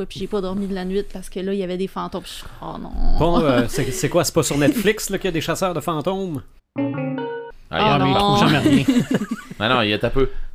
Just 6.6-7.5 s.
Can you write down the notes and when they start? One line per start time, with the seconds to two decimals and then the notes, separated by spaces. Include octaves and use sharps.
6.76 B2 C#4 A4
6.94 D3 C4
7.18 A#4 F#6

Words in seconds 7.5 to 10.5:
Ah, il y a- mais il non. jamais rien. Non, non, il y a un peu.